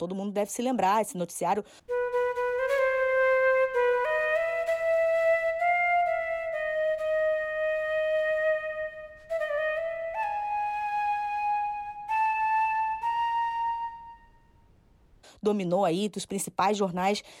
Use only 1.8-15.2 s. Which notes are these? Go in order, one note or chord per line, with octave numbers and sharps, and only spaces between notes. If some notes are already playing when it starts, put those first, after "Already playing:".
B4
B4
B4
C5
C#5
C5
B4
D#5
E5
E5
F5
E5
D#5
D#5
E5
D#5
D5
D#5
E5
A5
G#5
A5
A#5